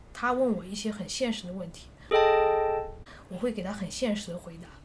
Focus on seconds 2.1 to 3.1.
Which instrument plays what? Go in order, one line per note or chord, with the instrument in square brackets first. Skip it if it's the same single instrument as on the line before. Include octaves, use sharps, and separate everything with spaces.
[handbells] G#4 A4 D#5 G5 A5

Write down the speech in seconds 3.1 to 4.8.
我会给他很现实的回答。